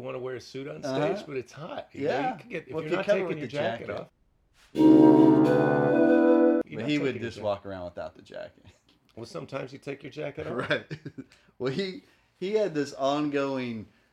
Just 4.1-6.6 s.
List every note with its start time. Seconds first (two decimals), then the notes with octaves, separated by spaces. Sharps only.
4.76 D2 C3 D#4
5.45 B4
5.91 B3 D4 E4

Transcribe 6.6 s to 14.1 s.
but he would just walk around without the jacket. Well, sometimes you take your jacket off. Right. well, he he had this ongoing